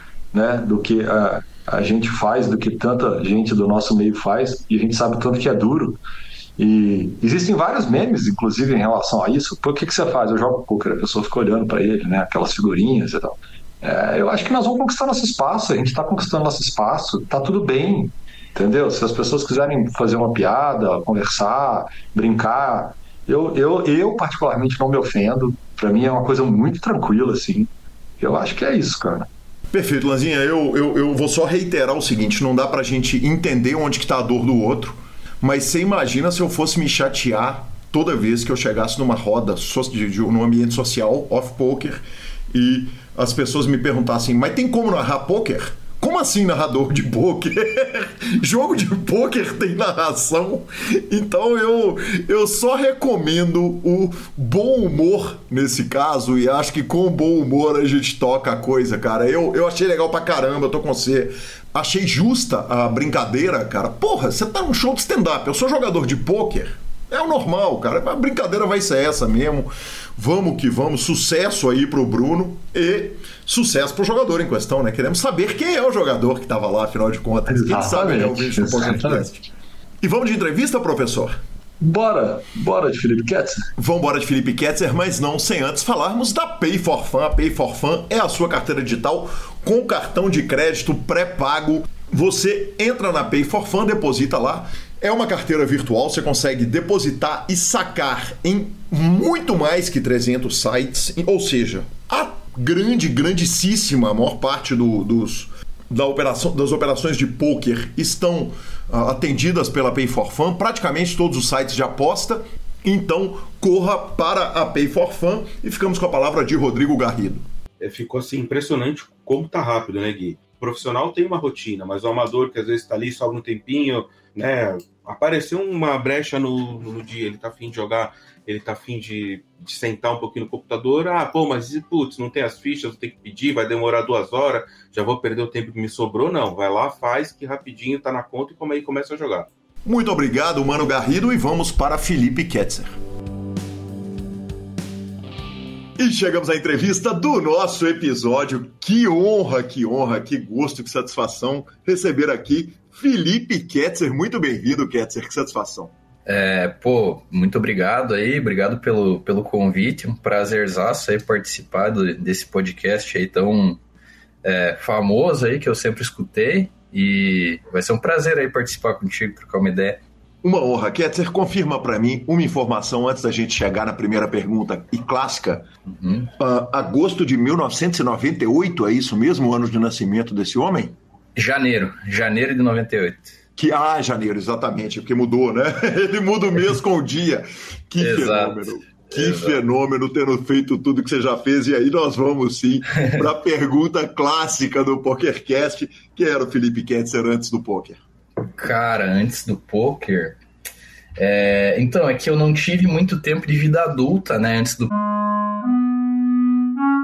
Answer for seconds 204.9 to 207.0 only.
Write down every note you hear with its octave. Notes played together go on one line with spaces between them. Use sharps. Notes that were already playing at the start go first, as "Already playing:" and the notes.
Already playing: G#3
B3
C#4